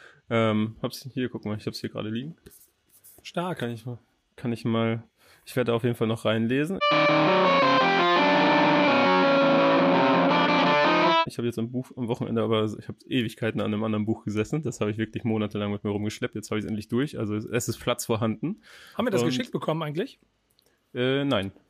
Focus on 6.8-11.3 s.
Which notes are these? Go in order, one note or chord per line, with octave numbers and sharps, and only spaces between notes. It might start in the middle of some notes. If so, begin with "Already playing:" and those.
Already playing: D5
D#3
D#3
F#3
F2 C#5
C#3 C5
F2 G4
F3 F4
F#2 D4
D#3
F#2
F#2
B2 C#4
F#3
E2
E2
E3
F2
C3
F2
F2 D4
F2 D4
C#4
D3 D4
F3 D#4
E4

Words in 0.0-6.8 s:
Ähm, hab's hier, guck mal, ich habe es hier gerade liegen. Stark. Kann ich mal, kann ich mal ich werde auf jeden Fall noch reinlesen.